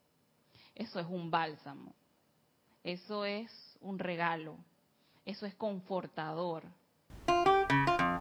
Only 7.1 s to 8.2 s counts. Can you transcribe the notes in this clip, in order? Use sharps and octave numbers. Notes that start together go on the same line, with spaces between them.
F4
G4
C#3
F4
F2